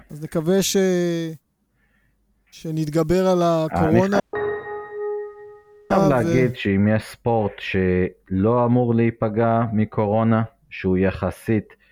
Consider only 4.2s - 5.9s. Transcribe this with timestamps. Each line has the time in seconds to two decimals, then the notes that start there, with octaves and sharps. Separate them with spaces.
4.33 G#4 A#6